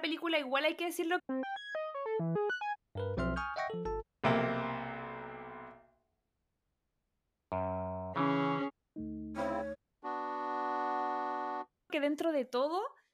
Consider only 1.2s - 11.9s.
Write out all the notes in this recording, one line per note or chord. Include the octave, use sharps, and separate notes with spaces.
C4
G5
G#6
D#5
C#5
A4
E3
G#4
F#6
G#5
G2 A#4 B4
B1 F3 C4 E5 C6 F6
G#5 C#6 D#6 F6 G6
D#5 E5 F#5 G5 C#6 A#6
F3 A4
G1 A4 A5
B1 C3 A#3
F#2
C#3 E3 C#4 G#4
D2 A3 D#4
C#3 C4 E4 C#5
B3 D4 F#4